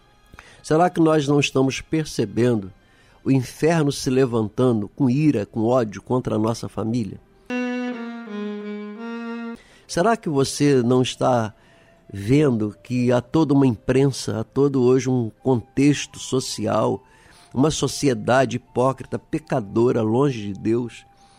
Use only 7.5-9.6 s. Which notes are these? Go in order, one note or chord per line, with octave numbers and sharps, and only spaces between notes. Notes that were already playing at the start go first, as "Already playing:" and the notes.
Already playing: B3
A#3
G#3
G#3
A#3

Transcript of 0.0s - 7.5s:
Será que nós não estamos percebendo o inferno se levantando com ira, com ódio contra a nossa família?